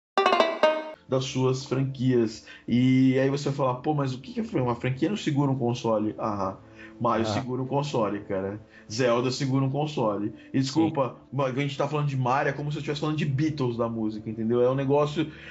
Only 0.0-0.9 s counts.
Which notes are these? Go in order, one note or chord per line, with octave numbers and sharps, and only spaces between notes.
G4
F#4
F4
E4
D#4